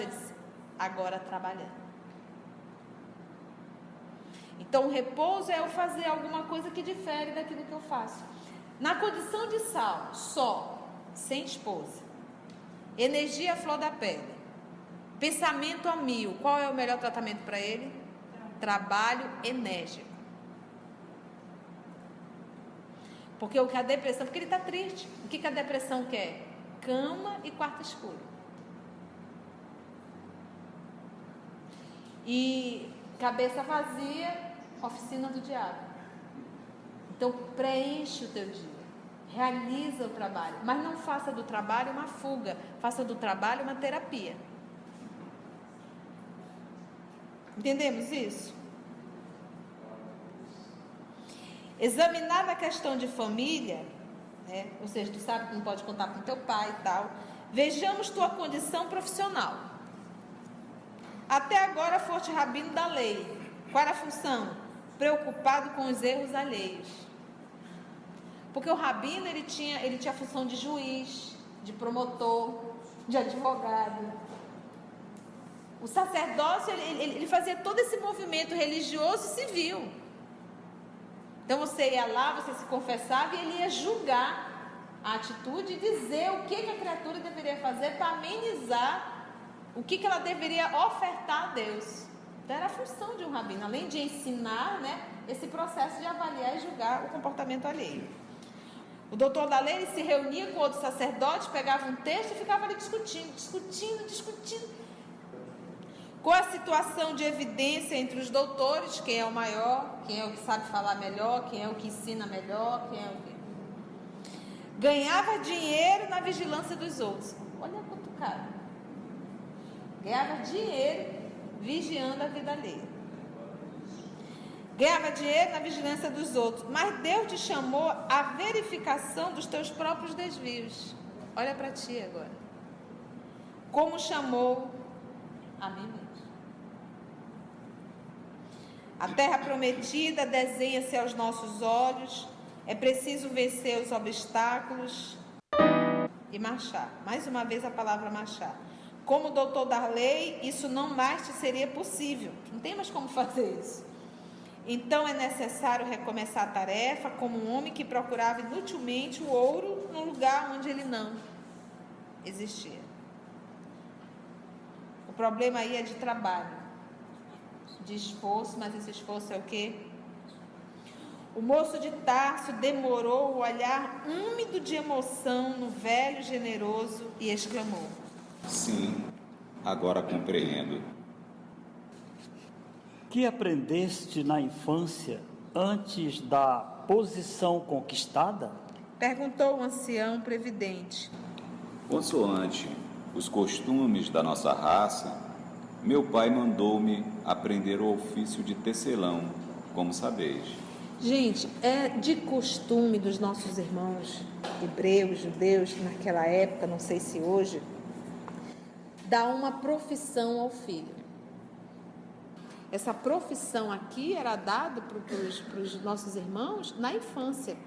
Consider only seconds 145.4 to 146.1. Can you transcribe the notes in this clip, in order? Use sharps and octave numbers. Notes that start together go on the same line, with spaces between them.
D5
E3 G3 B3 D4 D#4 D#5